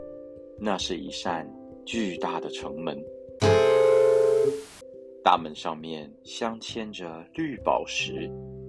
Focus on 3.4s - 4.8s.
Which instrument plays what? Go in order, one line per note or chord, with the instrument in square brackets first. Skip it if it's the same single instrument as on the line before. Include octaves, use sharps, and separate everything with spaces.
[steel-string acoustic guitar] C3 C4 G#4 A4 C5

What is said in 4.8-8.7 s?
大门上面镶嵌着绿宝石，